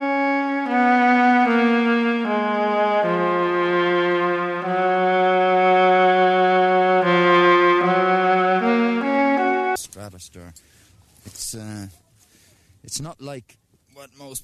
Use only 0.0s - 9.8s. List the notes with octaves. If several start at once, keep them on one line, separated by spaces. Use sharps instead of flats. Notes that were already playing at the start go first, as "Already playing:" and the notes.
Already playing: C#4
B3
A#3
G#3
F3
F#3
F3
F#3
A#3
C#4
F#4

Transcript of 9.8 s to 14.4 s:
Stratostar. It's, uh, it's not like what most